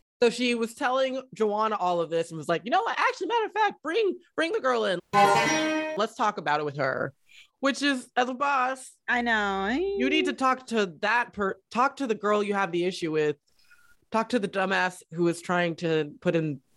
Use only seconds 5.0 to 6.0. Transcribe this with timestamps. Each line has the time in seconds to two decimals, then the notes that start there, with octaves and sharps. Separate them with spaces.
5.13 G3
5.24 A#4
5.35 A3
5.46 D#4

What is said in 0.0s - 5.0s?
So she was telling Joanna all of this and was like, you know what? Actually, matter of fact, bring bring the girl in.